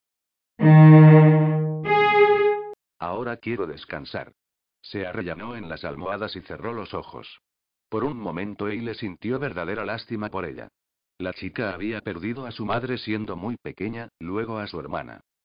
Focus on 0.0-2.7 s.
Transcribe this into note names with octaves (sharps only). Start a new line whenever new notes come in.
D#3
G#4